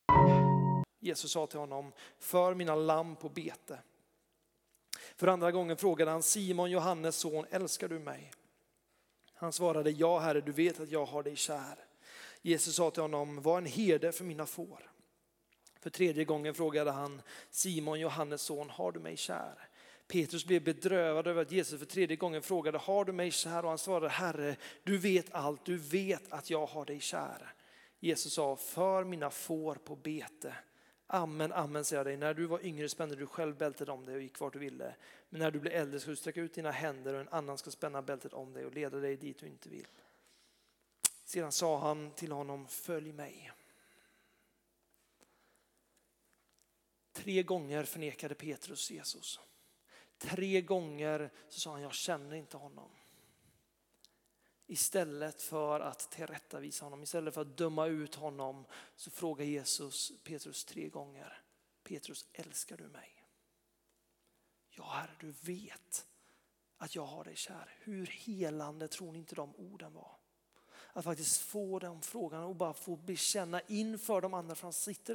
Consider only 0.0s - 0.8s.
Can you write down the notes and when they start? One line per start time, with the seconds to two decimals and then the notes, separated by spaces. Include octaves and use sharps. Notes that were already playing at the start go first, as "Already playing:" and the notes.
0.09 B5
0.15 C#3 F#3 A#5